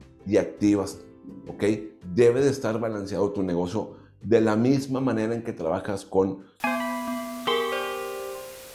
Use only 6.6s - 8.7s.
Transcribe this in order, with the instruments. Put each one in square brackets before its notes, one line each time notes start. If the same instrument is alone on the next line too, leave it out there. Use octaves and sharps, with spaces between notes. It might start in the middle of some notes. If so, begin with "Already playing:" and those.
[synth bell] B3 [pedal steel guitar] C5 G#5
[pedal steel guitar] B5
[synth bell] B3
[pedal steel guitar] G4 C6 [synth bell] G#4 A#4 G#5
[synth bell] C5 D5